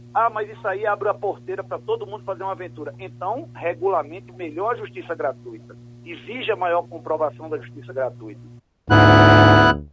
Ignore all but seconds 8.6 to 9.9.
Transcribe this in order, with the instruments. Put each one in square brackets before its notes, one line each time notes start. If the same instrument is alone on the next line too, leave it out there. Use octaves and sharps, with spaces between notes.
[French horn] D2 [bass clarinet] G#2 [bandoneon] B3 E4 F#6